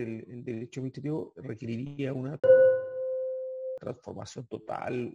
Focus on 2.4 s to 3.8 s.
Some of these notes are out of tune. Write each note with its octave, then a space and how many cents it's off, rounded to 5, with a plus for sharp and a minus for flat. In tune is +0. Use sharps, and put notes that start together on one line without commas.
C5 -15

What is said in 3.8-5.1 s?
transformación total,